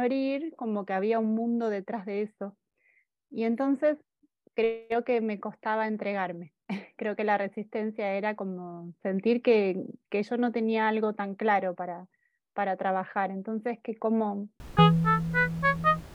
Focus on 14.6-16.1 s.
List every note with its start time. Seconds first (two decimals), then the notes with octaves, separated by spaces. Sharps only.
14.78 E3 G#4
15.06 A4
15.35 B4
15.64 C#5
15.85 D#5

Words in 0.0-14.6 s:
abrir, como que había un mundo detrás de eso. Y entonces creo que me costaba entregarme. creo que la resistencia era como sentir que, que yo no tenía algo tan claro para, para trabajar. Entonces, que cómo,